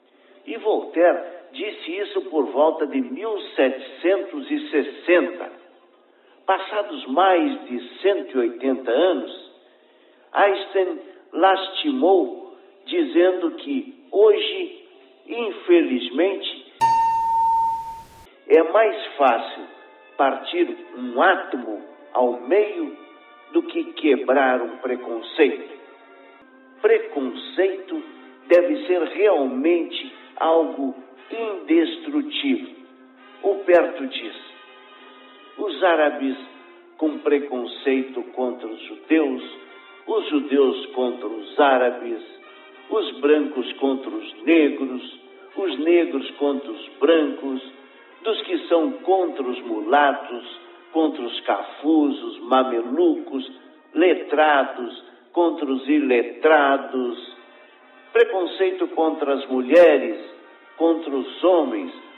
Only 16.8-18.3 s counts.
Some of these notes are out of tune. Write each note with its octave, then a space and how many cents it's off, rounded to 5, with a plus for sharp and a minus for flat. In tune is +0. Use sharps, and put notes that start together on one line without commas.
A#5 -45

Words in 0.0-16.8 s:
E Voltaire disse isso por volta de 1760. Passados mais de 180 anos, Einstein lastimou, dizendo que hoje, infelizmente,